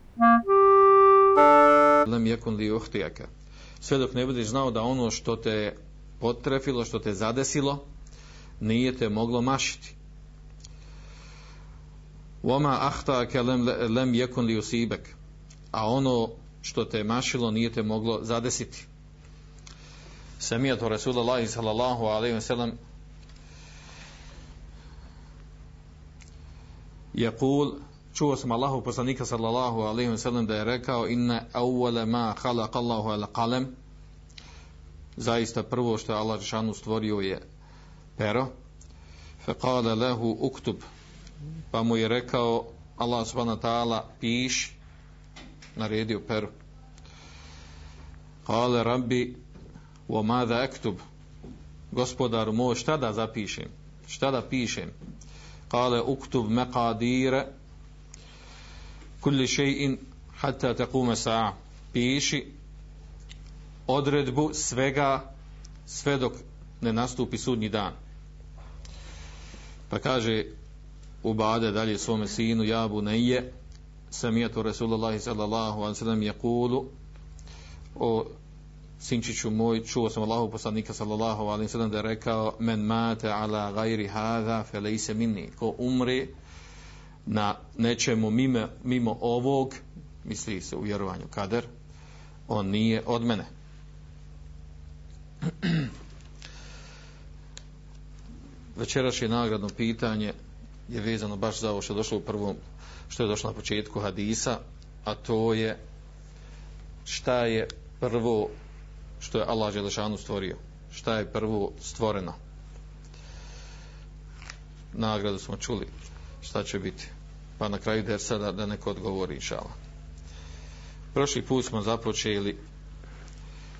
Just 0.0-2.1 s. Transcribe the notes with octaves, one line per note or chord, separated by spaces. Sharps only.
A#3
G4
D4 A4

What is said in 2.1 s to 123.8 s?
lem jekun li uhtijake sve dok ne budeš znao da ono što te potrefilo, što te zadesilo nije te moglo mašiti Wama ahtaka lam lam yakun li yusibak. A ono što te mašilo nije te moglo zadesiti. Samijatu Rasulullah sallallahu alaihi wa sallam jekul čuo sam Allahu poslanika sallallahu alaihi wa sallam da je rekao inna awwala ma khalaq Allahu al qalam zaista prvo što je Allah Žešanu stvorio je pero. Fe kale lehu uktub. Pa mu je rekao Allah subhanahu ta'ala piš naredio peru. Kale rabbi wa mada aktub. Gospodar moj šta da zapišem? Šta da pišem? قال اكتب مقادير كل شيء حتى تقوم ساعة piši odredbu svega sve dok ne nastupi sudnji dan. Pa kaže ubade dalje svome sinu jabu neje samijetu Rasulullah sallallahu alaihi sallam je kulu o sinčiću moj čuo sam Allahu poslanika sallallahu alaihi sallam da je rekao men mate ala gajri hada felejse minni. Ko umri na nečemu mimo, mimo ovog misli se u vjerovanju kader on nije od mene. Večerašnje nagradno pitanje je vezano baš za ovo što je došlo u prvom što je došlo na početku hadisa a to je šta je prvo što je Allah Želešanu stvorio šta je prvo stvoreno. Nagradu smo čuli šta će biti. Pa na kraju der sada da neko odgovori inšala. Prošli put smo započeli